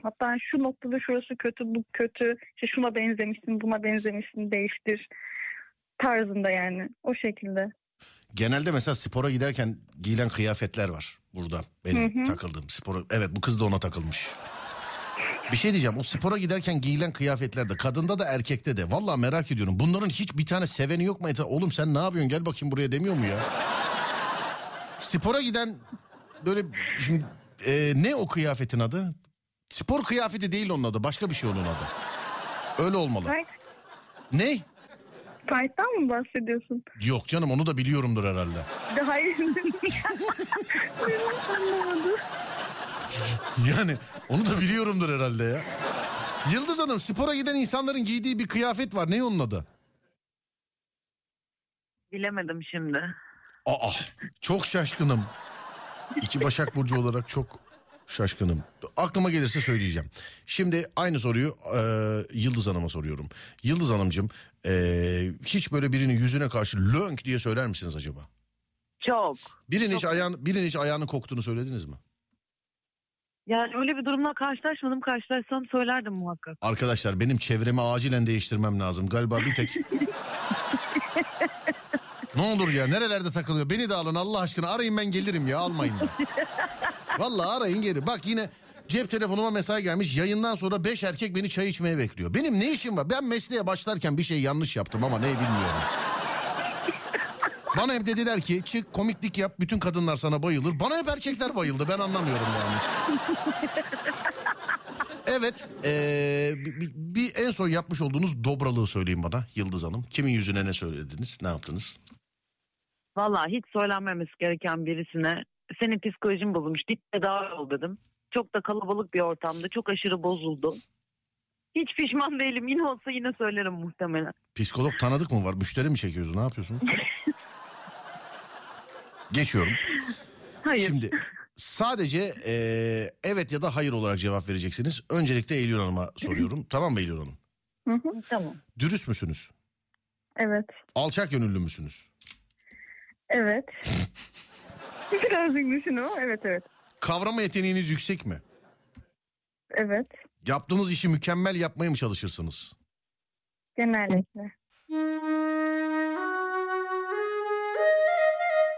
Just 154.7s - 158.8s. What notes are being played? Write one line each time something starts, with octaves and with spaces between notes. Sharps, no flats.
D#4
D#4
F#4
G#4
G#4
D#5
F5
D#5
F5
D#5